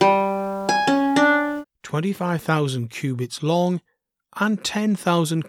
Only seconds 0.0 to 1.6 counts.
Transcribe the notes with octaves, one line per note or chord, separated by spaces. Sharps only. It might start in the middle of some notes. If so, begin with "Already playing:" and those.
G3
G#5
C#4
D4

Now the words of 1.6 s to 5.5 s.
25,000 cubits long and 10,000